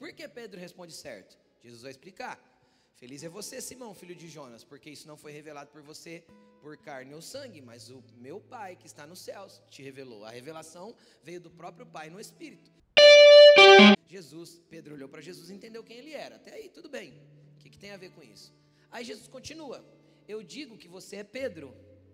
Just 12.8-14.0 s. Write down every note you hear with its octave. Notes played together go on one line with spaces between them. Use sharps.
D5
G4
G#3